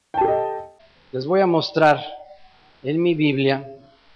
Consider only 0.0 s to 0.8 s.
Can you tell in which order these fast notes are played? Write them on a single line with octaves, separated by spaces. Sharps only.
G5 A5 G4 A4 D#5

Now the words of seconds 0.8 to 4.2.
Les voy a mostrar en mi Biblia